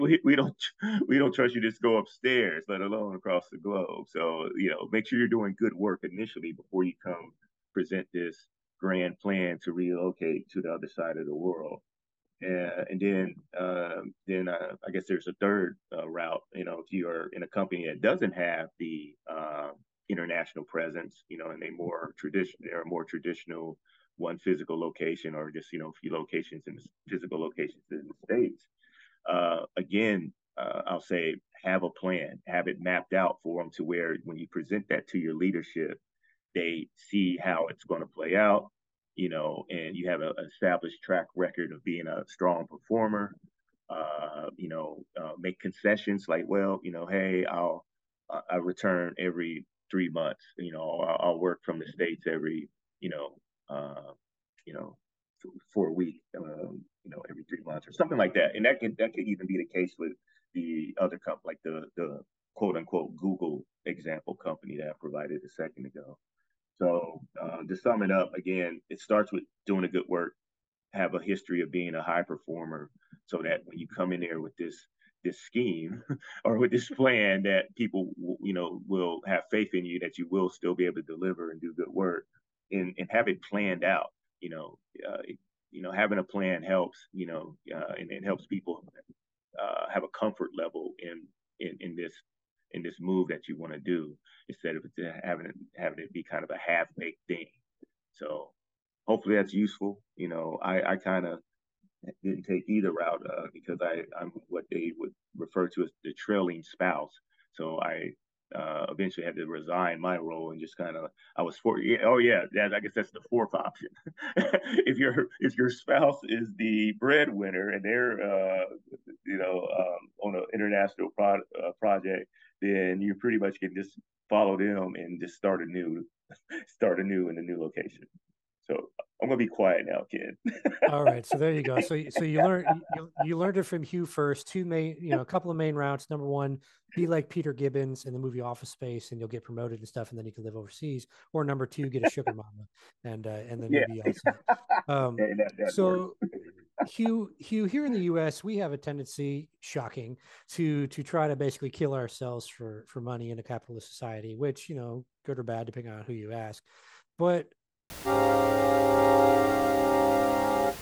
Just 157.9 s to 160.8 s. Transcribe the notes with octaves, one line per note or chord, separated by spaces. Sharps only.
G#2 C#4 G4 F5 A#5